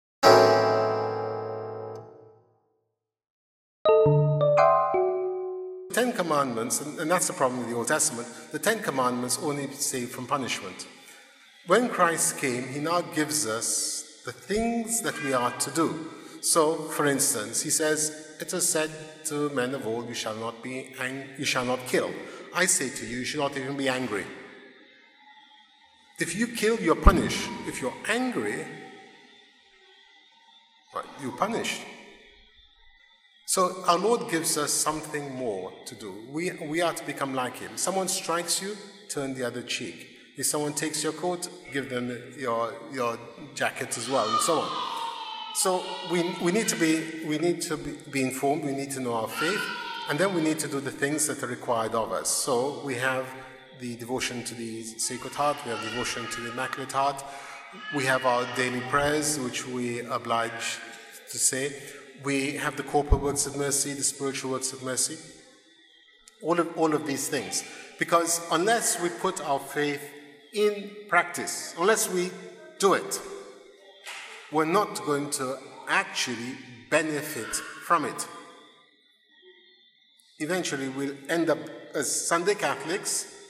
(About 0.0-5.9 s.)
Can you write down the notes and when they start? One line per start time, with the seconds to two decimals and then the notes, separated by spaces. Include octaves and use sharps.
0.23 A2 D#3 E3 F#3 C4 C#4
3.85 A4 D#5
4.06 D3
4.41 D5
4.57 E5 F#5 G5 C6 D6 D#6
4.94 F#4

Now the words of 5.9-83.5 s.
Ten Commandments, and, that's the problem with the Old Testament, the Ten Commandments only save from punishment. When Christ came, he now gives us the things that we are to do. So, for instance, he says, It is said to men of old, You shall not be ang- you shall not kill. I say to you, you should not even be angry. If you kill, you're punished. If you're angry, you're punished. So our Lord gives us something more to do. We, we are to become like Him. Someone strikes you, turn the other cheek. If someone takes your coat, give them your, your jacket as well, and so on. So we, we need to, be, we need to be, be informed, we need to know our faith, and then we need to do the things that are required of us. So we have the devotion to the Sacred Heart, we have devotion to the Immaculate Heart, we have our daily prayers, which we oblige to say. We have the corporal works of mercy, the spiritual works of mercy. All of, all of these things. Because unless we put our faith in practice, unless we do it, we're not going to actually benefit from it. Eventually, we'll end up as Sunday Catholics,